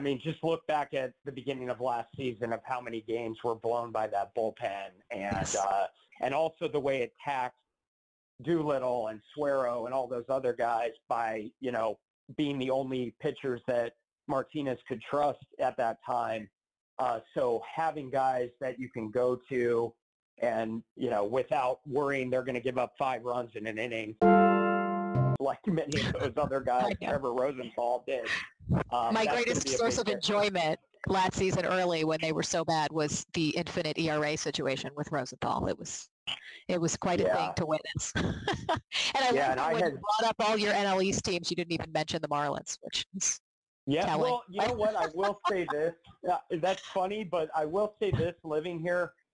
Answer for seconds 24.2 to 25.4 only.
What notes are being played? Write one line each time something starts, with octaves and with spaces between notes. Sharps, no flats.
G3 F4 A4 F5
C3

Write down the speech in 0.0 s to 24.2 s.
I mean, just look back at the beginning of last season of how many games were blown by that bullpen, and Yes. uh, and also the way it taxed Doolittle and Suero and all those other guys by you know being the only pitchers that Martinez could trust at that time. Uh, so having guys that you can go to and you know without worrying they're going to give up five runs in an inning